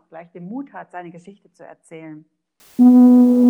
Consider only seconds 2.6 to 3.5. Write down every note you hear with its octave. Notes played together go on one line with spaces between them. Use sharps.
B3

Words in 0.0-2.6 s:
auch gleich den Mut hat, seine Geschichte zu erzählen.